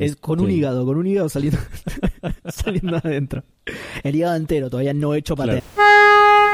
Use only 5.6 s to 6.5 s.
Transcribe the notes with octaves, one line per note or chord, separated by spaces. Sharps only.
G#4